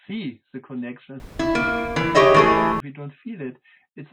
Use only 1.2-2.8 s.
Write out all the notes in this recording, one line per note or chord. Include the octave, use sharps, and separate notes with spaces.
E4
A#3
E3
G4 G#4 C#5 D#5 E5
E3 A3 G#4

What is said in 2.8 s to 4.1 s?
we don't feel it, it's